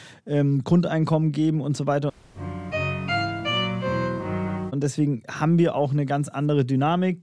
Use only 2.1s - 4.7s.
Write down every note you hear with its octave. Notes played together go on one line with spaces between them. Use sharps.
F#2 D3 F3
F#2 C#3 F#3 D#5
G#2 E3 F5
A#2 F#3 D5
E2 B2 F#3 C5
G2 D#3 F#3